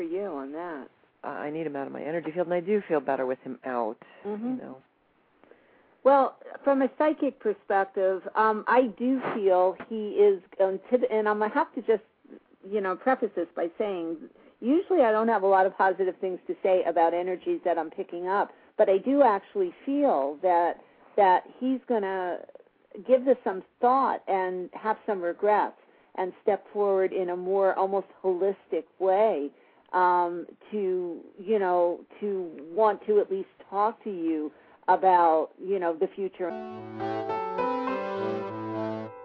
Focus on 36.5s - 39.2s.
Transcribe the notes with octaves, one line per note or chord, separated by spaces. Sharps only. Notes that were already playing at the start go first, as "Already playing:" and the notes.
Already playing: A3 F#4
A2
A3 G4
F#3 A4
C4 B4
G3 C5
A2
A2
A3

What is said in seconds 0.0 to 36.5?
you on that. I need him out of my energy field, and I do feel better with him out. Mm-hmm. You know. Well, from a psychic perspective, um, I do feel he is, um, to, and I'm gonna have to just, you know, preface this by saying, usually I don't have a lot of positive things to say about energies that I'm picking up, but I do actually feel that that he's gonna give this some thought and have some regrets and step forward in a more almost holistic way um, to, you know, to want to at least talk to you about you know the future